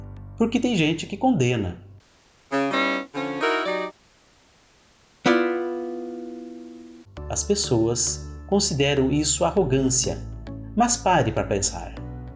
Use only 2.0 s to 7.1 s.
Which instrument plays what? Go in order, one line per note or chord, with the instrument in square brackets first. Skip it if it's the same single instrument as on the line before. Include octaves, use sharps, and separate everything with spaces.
[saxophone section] C#3
G3 B3 C#4 D#4 E4
D3 F3 C#4
D#4 E4 F#4 A#4
F#3 D#4 G4 D5
[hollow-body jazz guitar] B3 E4 F4 D5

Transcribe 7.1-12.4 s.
As pessoas consideram isso arrogância. Mas pare para pensar.